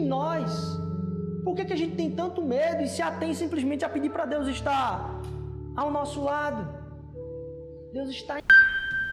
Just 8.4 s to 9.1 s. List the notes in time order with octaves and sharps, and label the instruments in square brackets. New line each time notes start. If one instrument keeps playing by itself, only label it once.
[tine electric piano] G6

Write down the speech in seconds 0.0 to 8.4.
nós. Por que, que a gente tem tanto medo e se atém simplesmente a pedir para Deus estar ao nosso lado? Deus está